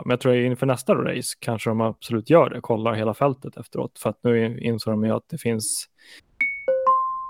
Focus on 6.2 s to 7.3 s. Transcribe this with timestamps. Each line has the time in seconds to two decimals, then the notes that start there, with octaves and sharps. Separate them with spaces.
6.41 C#7
6.68 C5
6.87 C6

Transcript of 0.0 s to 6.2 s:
Men jag tror att inför nästa race kanske de absolut gör det, kollar hela fältet efteråt. För att nu insåg de ju att det finns,